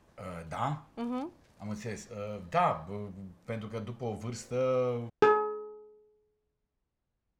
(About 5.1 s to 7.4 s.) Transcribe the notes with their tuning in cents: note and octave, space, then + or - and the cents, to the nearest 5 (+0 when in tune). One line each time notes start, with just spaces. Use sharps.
G#4 +35